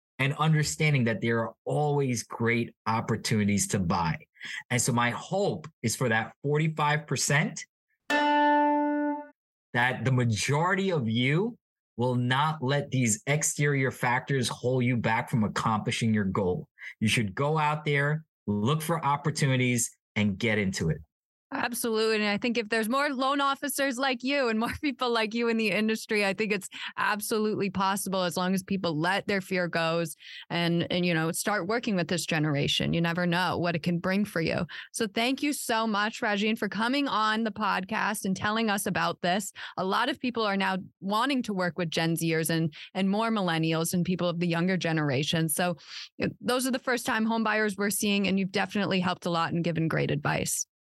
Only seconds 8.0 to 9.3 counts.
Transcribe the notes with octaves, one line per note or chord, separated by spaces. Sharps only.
D4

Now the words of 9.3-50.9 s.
that the majority of you will not let these exterior factors hold you back from accomplishing your goal. You should go out there, look for opportunities, and get into it. Absolutely. And I think if there's more loan officers like you and more people like you in the industry, I think it's absolutely possible as long as people let their fear goes and and you know, start working with this generation. You never know what it can bring for you. So thank you so much, Rajin, for coming on the podcast and telling us about this. A lot of people are now wanting to work with Gen Zers and and more millennials and people of the younger generation. So uh, those are the first time homebuyers we're seeing, and you've definitely helped a lot and given great advice.